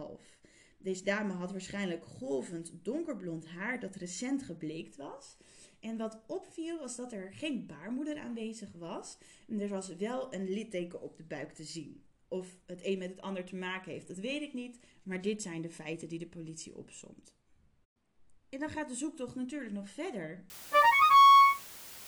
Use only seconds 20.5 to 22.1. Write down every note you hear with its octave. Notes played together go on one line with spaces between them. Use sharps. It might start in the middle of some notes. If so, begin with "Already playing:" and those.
D5
A#5
C#6
D#6
C#6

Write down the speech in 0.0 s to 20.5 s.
Deze dame had waarschijnlijk golvend donkerblond haar dat recent gebleekt was. En wat opviel was dat er geen baarmoeder aanwezig was. En er was wel een litteken op de buik te zien. Of het een met het ander te maken heeft, dat weet ik niet. Maar dit zijn de feiten die de politie opsomt. En dan gaat de zoektocht natuurlijk nog verder.